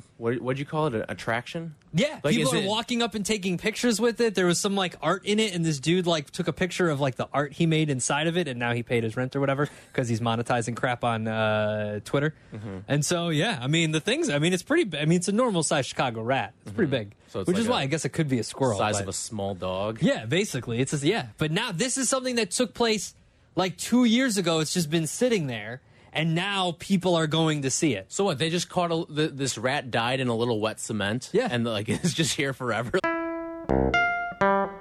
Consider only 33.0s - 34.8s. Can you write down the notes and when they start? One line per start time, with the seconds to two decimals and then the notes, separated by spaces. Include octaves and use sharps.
33.04 E4
33.69 C2
33.94 F5
34.41 G3